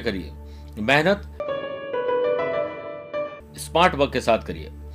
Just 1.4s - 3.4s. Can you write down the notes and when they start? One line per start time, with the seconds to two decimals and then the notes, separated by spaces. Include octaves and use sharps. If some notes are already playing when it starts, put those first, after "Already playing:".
Already playing: D5
1.48 C#5
1.63 C#5
1.93 B4
2.08 B4
2.24 D5
2.39 E5
2.53 D5
3.14 D5